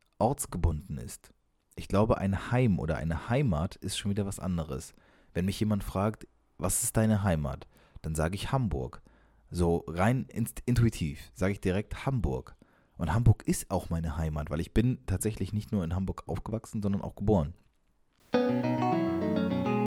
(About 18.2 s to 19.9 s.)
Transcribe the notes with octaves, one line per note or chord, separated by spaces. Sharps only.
B3 C#4
B2
B2 D#4
B2 F#4
E3 F#3 E4
F#2
A3 D#4
F#2 C#4
B2 C#4
B2 G#3 G#4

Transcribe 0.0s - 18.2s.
ortsgebunden ist. Ich glaube, ein Heim oder eine Heimat ist schon wieder was anderes. Wenn mich jemand fragt, was ist deine Heimat, dann sage ich Hamburg. So rein intuitiv sage ich direkt Hamburg. Und Hamburg ist auch meine Heimat, weil ich bin tatsächlich nicht nur in Hamburg aufgewachsen, sondern auch geboren.